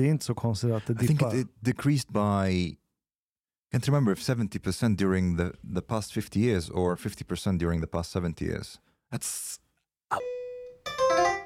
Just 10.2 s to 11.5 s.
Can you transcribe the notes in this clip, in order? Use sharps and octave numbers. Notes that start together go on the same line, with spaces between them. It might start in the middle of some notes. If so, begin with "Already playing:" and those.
Already playing: B4
D5
C5
E4
F4
G4